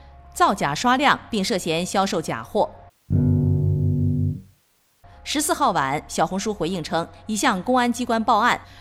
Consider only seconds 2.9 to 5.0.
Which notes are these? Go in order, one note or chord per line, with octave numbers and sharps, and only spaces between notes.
G1 F#2 B2